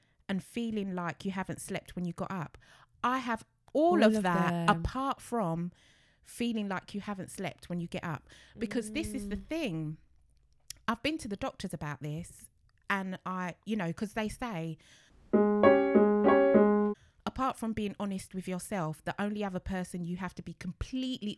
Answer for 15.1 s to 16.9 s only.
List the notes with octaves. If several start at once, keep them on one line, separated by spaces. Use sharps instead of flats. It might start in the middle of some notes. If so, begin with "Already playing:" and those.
G#3
C#4 G4 C#5
G#3
C#4 G4 C#5
G#3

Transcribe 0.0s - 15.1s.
and feeling like you haven't slept when you got up. I have all, All of, of that them. apart from feeling like you haven't slept when you get up. Because this is the Mm. thing. I've been to the doctors about this, and I, you know, because they say,